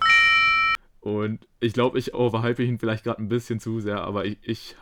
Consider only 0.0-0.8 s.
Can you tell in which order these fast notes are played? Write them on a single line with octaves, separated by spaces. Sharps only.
E6 A#6 D7